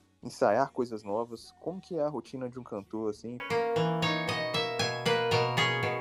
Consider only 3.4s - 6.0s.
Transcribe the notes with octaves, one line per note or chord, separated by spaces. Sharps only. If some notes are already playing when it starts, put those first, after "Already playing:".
Already playing: C#4 B4
A#3
E3
D#4 C#5
B2 D#5
A#3 E5
B2 G#5
A#3 B4
B2 A#4
C#4 G#4
B2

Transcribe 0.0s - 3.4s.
ensaiar coisas novas. Como que é a rotina de um cantor, assim?